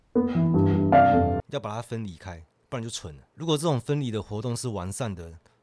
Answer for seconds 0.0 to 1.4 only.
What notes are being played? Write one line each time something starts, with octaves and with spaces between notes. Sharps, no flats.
B3
E3
G2
G2
C3 D5 F5
F2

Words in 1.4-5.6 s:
要把它分离开，不然就蠢了。如果这种分离的活动是完善的，